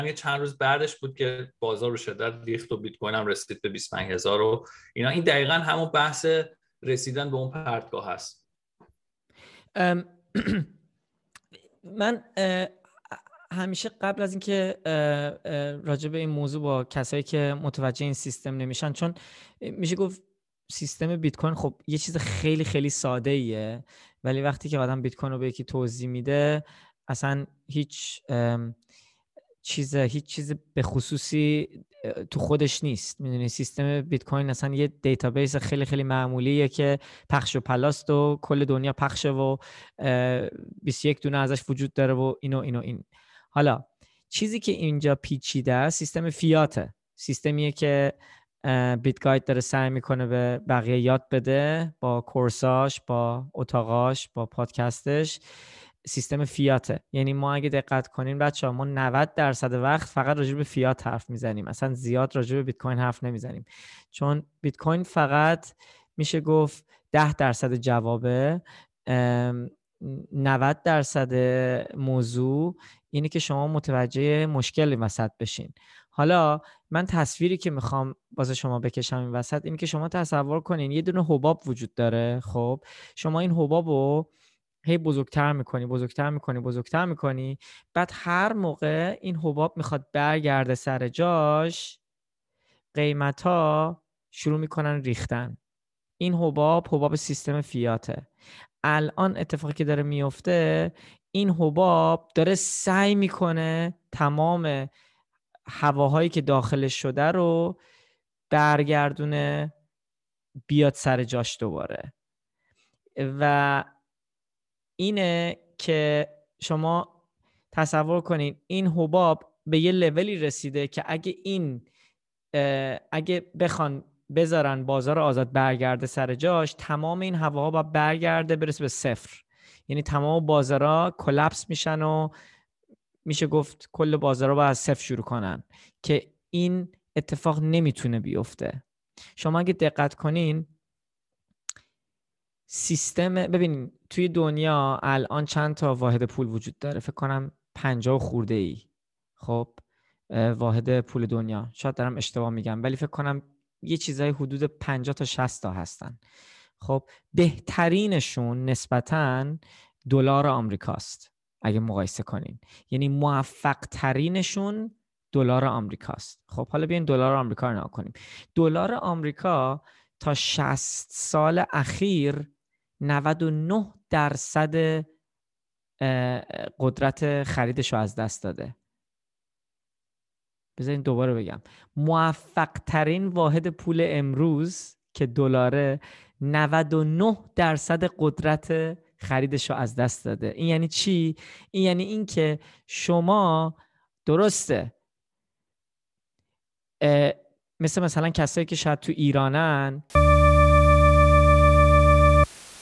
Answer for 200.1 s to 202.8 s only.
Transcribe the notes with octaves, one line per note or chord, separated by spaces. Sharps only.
D2 D5